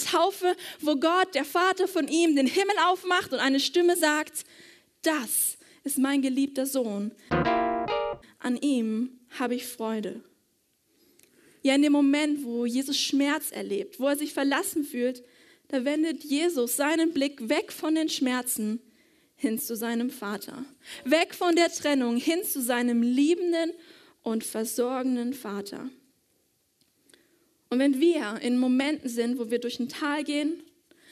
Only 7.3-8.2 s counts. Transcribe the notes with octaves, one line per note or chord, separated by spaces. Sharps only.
D#2 D#3 F3 B3
A#3 E4 F4 G4
G#4 A#4 D5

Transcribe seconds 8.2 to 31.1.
an ihm habe ich Freude. Ja, in dem Moment, wo Jesus Schmerz erlebt, wo er sich verlassen fühlt, da wendet Jesus seinen Blick weg von den Schmerzen hin zu seinem Vater. Weg von der Trennung hin zu seinem liebenden und versorgenden Vater. Und wenn wir in Momenten sind, wo wir durch ein Tal gehen,